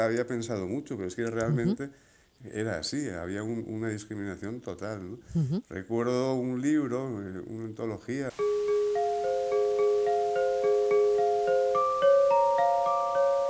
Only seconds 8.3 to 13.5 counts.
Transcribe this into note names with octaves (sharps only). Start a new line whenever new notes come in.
G#4
G#4
F5
C5
G#4
G#4
F5
C5
G#4
G#4
F5
C5
D6
C#5
A#5
F5
D6
C#5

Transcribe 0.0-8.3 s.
había pensado mucho, pero es que realmente era así, había una discriminación total. Recuerdo un libro, una antología